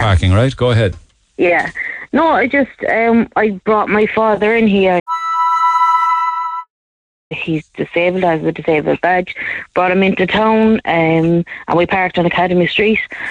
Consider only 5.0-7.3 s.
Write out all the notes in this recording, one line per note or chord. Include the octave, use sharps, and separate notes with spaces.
B5 E6